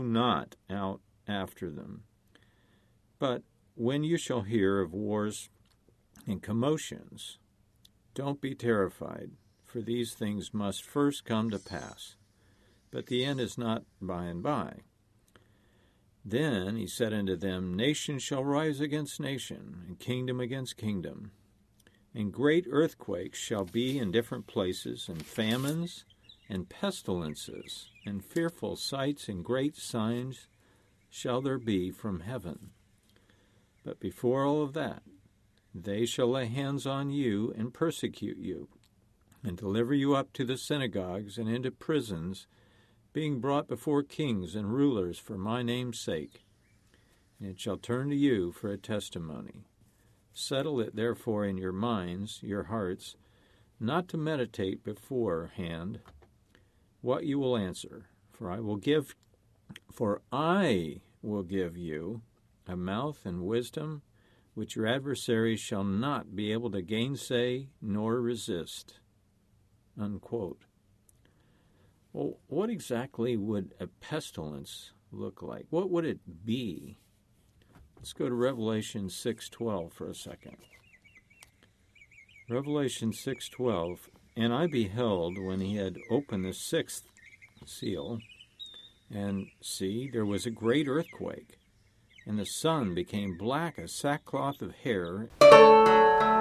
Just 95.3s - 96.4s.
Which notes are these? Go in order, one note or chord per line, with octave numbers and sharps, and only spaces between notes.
D5
A3 A4 C#5
F#3
A3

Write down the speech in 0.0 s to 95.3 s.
not out after them. But when you shall hear of wars and commotions, don't be terrified, for these things must first come to pass. But the end is not by and by. Then he said unto them, Nation shall rise against nation, and kingdom against kingdom. And great earthquakes shall be in different places, and famines, and pestilences, and fearful sights, and great signs shall there be from heaven. But before all of that, they shall lay hands on you and persecute you, and deliver you up to the synagogues and into prisons, being brought before kings and rulers for my name's sake. And it shall turn to you for a testimony. Settle it therefore in your minds, your hearts, not to meditate beforehand what you will answer, for I will give for I will give you a mouth and wisdom which your adversaries shall not be able to gainsay nor resist. Unquote. Well, what exactly would a pestilence look like? What would it be? Let's go to Revelation 6:12 for a second. Revelation 6:12, and I beheld when he had opened the sixth seal, and see, there was a great earthquake, and the sun became black as sackcloth of hair,